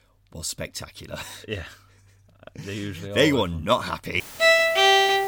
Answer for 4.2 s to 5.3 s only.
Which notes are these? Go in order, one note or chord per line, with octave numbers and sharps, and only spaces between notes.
E5
G4